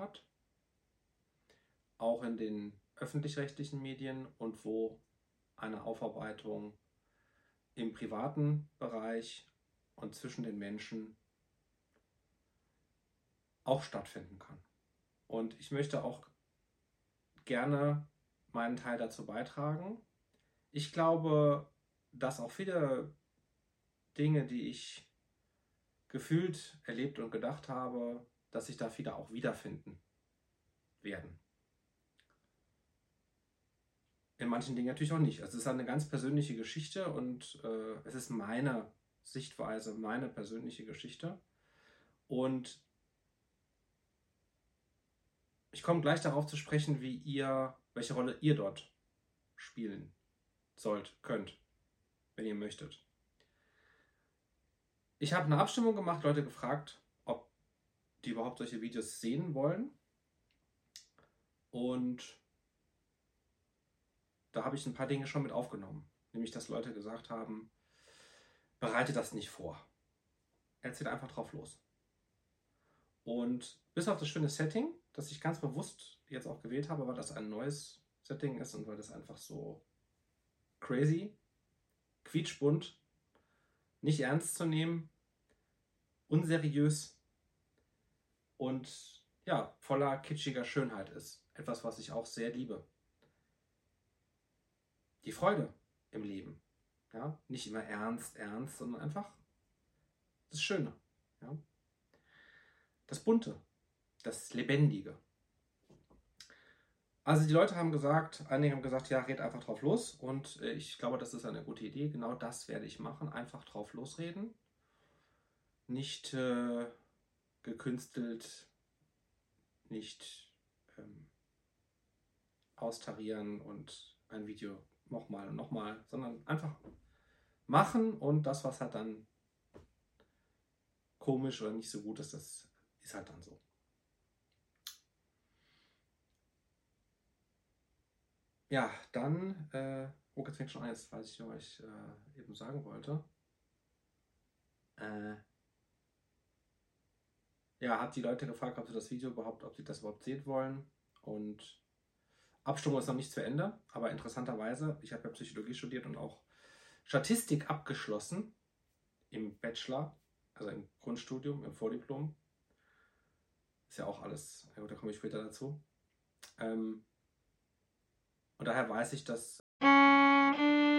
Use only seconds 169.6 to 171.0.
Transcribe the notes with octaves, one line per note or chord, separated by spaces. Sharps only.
C#4
D4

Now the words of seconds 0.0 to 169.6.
hat, auch in den öffentlich-rechtlichen Medien und wo eine Aufarbeitung im privaten Bereich und zwischen den Menschen auch stattfinden kann. Und ich möchte auch gerne meinen Teil dazu beitragen. Ich glaube, dass auch viele Dinge, die ich gefühlt, erlebt und gedacht habe, dass sich da viele auch wiederfinden werden. In manchen Dingen natürlich auch nicht. Also es ist eine ganz persönliche Geschichte und äh, es ist meine Sichtweise, meine persönliche Geschichte. Und ich komme gleich darauf zu sprechen, wie ihr, welche Rolle ihr dort spielen sollt, könnt, wenn ihr möchtet. Ich habe eine Abstimmung gemacht, Leute gefragt, ob die überhaupt solche Videos sehen wollen. Und da habe ich ein paar Dinge schon mit aufgenommen. Nämlich, dass Leute gesagt haben, bereite das nicht vor. Erzähl einfach drauf los. Und bis auf das schöne Setting, das ich ganz bewusst jetzt auch gewählt habe, weil das ein neues Setting ist und weil das einfach so crazy, quietschbunt, nicht ernst zu nehmen, unseriös und ja, voller kitschiger Schönheit ist. Etwas, was ich auch sehr liebe. Die Freude im Leben. Ja, nicht immer ernst, ernst, sondern einfach das Schöne. Ja? Das Bunte, das Lebendige. Also die Leute haben gesagt, einige haben gesagt, ja, red einfach drauf los. Und äh, ich glaube, das ist eine gute Idee. Genau das werde ich machen. Einfach drauf losreden. Nicht äh, gekünstelt, nicht ähm, austarieren und ein Video nochmal und nochmal, sondern einfach machen und das, was halt dann komisch oder nicht so gut ist, das ist halt dann so. Ja, dann, äh, jetzt weiß ich, was ich äh, eben sagen wollte. Äh, ja, hat die Leute gefragt, ob sie das Video überhaupt, ob sie das überhaupt sehen wollen. Und Abstimmung ist noch nicht zu Ende, aber interessanterweise, ich habe ja Psychologie studiert und auch Statistik abgeschlossen im Bachelor, also im Grundstudium, im Vordiplom. Ist ja auch alles, ja, da komme ich später dazu. Ähm, und daher weiß ich, dass